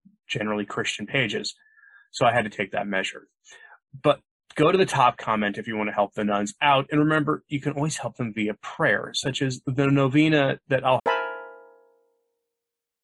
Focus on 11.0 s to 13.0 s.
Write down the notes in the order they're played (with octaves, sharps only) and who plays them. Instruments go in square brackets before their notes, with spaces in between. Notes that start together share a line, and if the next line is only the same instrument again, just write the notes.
[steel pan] A#4 C5 E5 G#5 A5 B5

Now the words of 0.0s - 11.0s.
generally Christian pages. So I had to take that measure. But go to the top comment if you want to help the nuns out. And remember, you can always help them via prayer, such as the novena that I'll